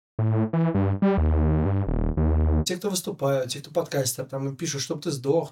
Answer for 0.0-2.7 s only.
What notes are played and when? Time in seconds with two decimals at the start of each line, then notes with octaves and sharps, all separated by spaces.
0.19 A2
0.53 E3
0.75 G2
1.02 G3
1.17 D#2
1.66 G2
1.87 D#1
2.17 D#2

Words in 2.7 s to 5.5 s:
те, кто выступают, те, кто подкастер, там, пишут, чтобы ты сдох,